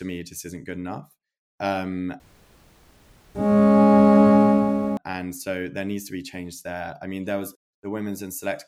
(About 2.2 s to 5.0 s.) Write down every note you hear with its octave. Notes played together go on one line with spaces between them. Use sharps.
G#3 C#4